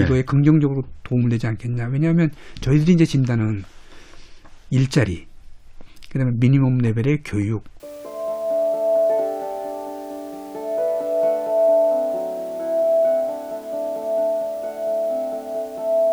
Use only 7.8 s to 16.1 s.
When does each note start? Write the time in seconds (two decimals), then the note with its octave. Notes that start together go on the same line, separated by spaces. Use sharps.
7.83 D4 D5
8.05 A3 C5
8.28 A3
8.50 D4
8.73 A3
8.95 D4
9.09 A4
9.18 D4 G4
9.41 D4
9.64 D4
9.86 D4
10.10 D4
10.32 G3
10.54 A3 A4
10.78 D4 B4
11.00 D4 E5
11.23 A3 F#5
11.46 A3
11.68 D4
11.91 C4
12.13 F#3
12.37 E4
12.59 E4 F#5
12.82 E4 G5
13.04 C4 F#5
13.28 D4
13.51 A3
13.73 D4
13.96 A3
14.18 D4
14.41 D4
14.63 A3 F#5
14.87 A3
15.09 C4
15.32 A3
15.55 A3
15.77 A3